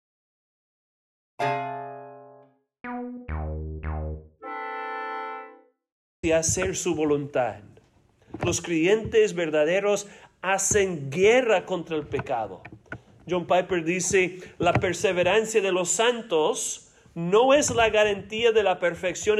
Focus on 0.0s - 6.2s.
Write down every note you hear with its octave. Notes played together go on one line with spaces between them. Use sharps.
C3 G#4 D5 F5 A5
B3
D#2
D#2
C4 D4 E4 A4 B4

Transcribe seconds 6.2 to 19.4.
y hacer su voluntad. Los creyentes verdaderos hacen guerra contra el pecado. John Piper dice, la perseverancia de los santos no es la garantía de la perfección